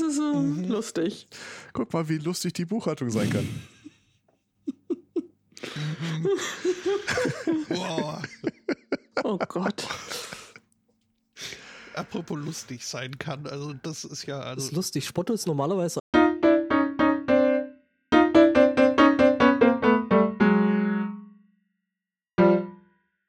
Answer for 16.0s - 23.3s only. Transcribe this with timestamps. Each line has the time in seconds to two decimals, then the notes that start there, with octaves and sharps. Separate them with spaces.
16.14 D#4 F4
16.43 D4 E4
16.70 C#4 D#4
16.99 C#4 D#4
17.28 C4 D4
18.12 D#4 F4
18.34 D4 E4
18.55 C4 D4
18.77 C4 D4
18.98 C#4 D#4
19.19 C4 D4
19.40 B3 C#4
19.61 A#3 C4
19.82 A3 B3
20.11 G3 A3
20.40 F#3 G#3
22.38 F3 G3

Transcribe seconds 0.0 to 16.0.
ist so lustig. Guck mal, wie lustig die Buchhaltung sein kann. Boah. Oh Gott. Apropos lustig sein kann, also das ist ja Das also ist lustig. Spotto ist normalerweise